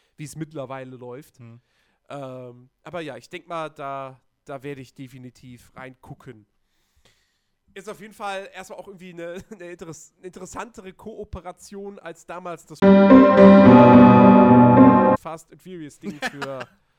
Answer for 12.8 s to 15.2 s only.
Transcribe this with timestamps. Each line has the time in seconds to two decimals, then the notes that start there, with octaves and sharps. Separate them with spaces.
12.82 G3
13.10 C4
13.37 G3
13.65 B2
13.93 B2
14.21 G3
14.49 B2
14.77 C4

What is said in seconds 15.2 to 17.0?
Fast and Furious Ding für,